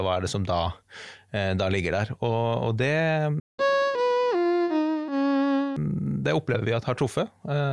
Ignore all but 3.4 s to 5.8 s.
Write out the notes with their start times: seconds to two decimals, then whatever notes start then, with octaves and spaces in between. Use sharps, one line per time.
3.59 C#5
3.98 B4
4.35 F4
4.73 D#4
5.11 C#4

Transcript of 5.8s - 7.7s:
det, opplever vi at har truffet.